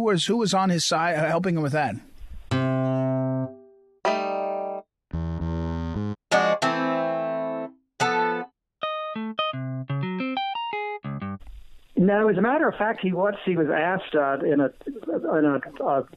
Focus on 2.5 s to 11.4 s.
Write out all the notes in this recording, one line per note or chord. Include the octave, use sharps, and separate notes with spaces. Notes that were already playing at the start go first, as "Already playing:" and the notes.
C3
G3 A3 D#4
E2
E2
G#2
F3 G#3 D4 F#4
E3 A3 C4
F3 B3 A4
D#5
A3
D#5
C3
C#3
F#3
C4
G5
A#5
G#4
C#2
G2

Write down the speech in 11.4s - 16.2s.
No, as a matter of fact, he was he was asked uh, in a in a, a,